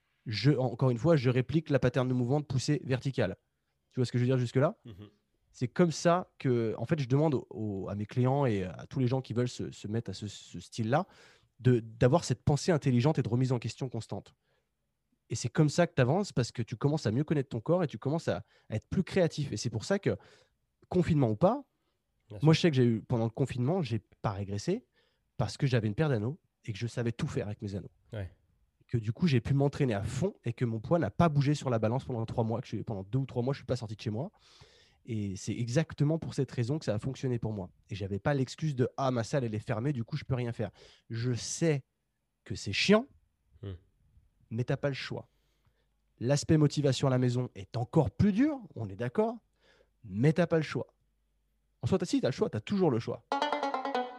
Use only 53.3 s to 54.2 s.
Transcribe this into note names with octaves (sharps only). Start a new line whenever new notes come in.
C#4
D4
D4
C#4
C4
C#4
B3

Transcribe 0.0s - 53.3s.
Je, encore une fois, je réplique la pattern de mouvement de poussée verticale. Tu vois ce que je veux dire jusque-là? Mhm c'est comme ça que, en fait, je demande à mes clients et à tous les gens qui veulent se, mettre à ce, style-là d'avoir cette pensée intelligente et de remise en question constante. Et c'est comme ça que tu avances parce que tu commences à mieux connaître ton corps et tu commences à, être plus créatif. Et c'est pour ça que, confinement ou pas, moi, je sais que j'ai eu, pendant le confinement, j'ai pas régressé parce que j'avais une paire d'anneaux et que je savais tout faire avec mes anneaux. Que du coup, j'ai pu m'entraîner à fond et que mon poids n'a pas bougé sur la balance pendant trois mois, que je, pendant deux ou trois mois, je suis pas sorti de chez moi. Et c'est exactement pour cette raison que ça a fonctionné pour moi. Et j'avais pas l'excuse de ah ma salle elle est fermée, du coup je peux rien faire. Je sais que c'est chiant, mais hmm. mais t'as pas le choix. L'aspect motivation à la maison est encore plus dur, on est d'accord, mais t'as pas le choix. En soi, si, tu as le choix, tu as toujours le choix.